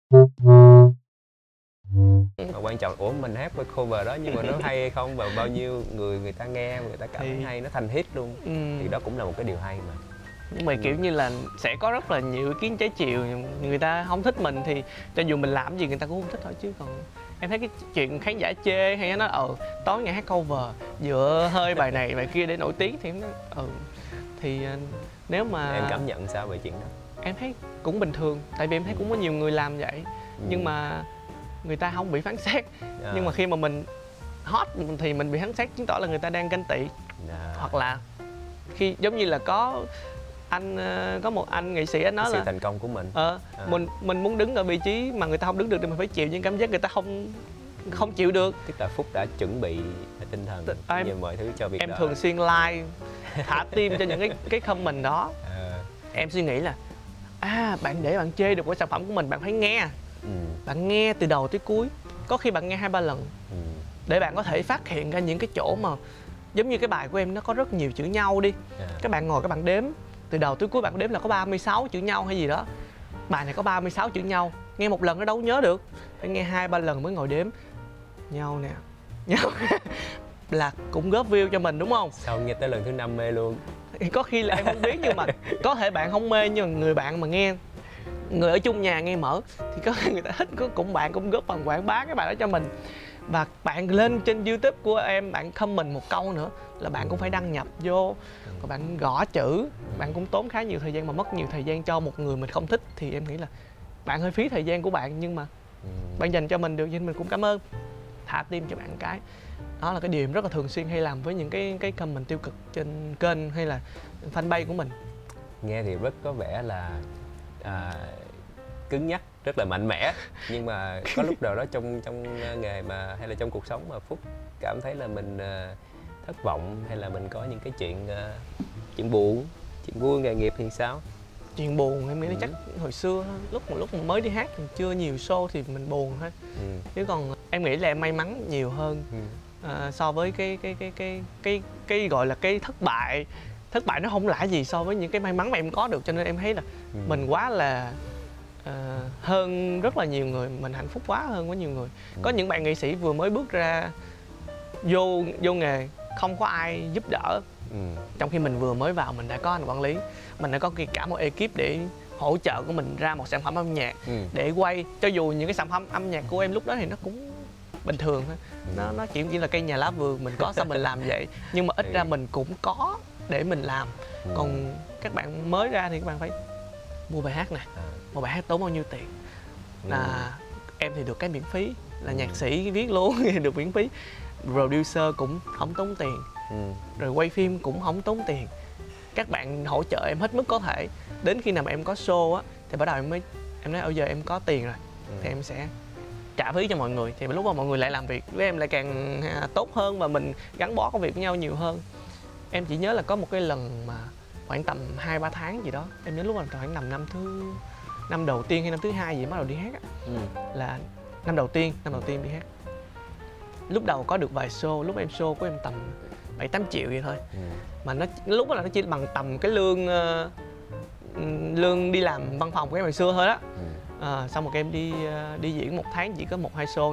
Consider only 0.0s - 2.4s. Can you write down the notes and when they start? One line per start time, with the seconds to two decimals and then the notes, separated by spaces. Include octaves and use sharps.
0.13 C3
0.42 B2
1.87 G2